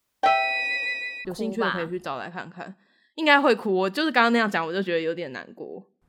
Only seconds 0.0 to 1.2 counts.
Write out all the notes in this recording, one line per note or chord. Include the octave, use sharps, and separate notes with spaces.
E5 G5 B6 D#7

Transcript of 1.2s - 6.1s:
有兴趣的可以去找来看看，应该会哭。我就是刚刚那样讲，我就觉得有点难过。